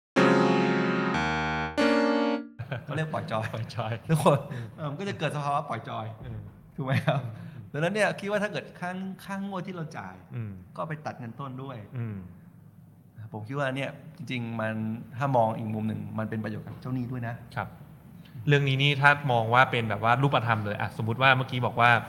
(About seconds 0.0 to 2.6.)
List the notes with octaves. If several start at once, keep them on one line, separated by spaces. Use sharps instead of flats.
C#3 F3 F#3 G#3 C4 C#4
D#2
A#3 C#4 D4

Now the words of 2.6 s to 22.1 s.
เขาเรียกปล่อยจอยปล่อยจอยทุกคนเออมันก็จะเกิดสภาวะปล่อยจอยอืมถูกไหมครับดังนั้นเนี่ยคิดว่าถ้าเกิดข้างข้างงวดที่เราจ่ายอืมก็ไปตัดเงินต้นด้วยอืมผมคิดว่าเนี่ยจริง ๆ มันถ้ามองอีกมุมหนึ่งมันเป็นประโยชน์กับเจ้าหนี้ด้วยนะครับเรื่องนี้นี่ถ้ามองว่าเป็นแบบว่ารูปธรรมเลยอะสมมติว่าเมื่อกี้บอกว่า